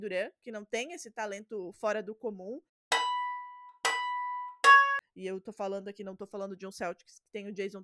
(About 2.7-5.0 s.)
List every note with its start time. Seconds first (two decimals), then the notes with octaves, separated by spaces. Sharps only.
2.92 B5
3.85 B5
4.64 C#5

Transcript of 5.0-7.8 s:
e eu tô falando aqui, não tô falando de um Celtics que tem o Jason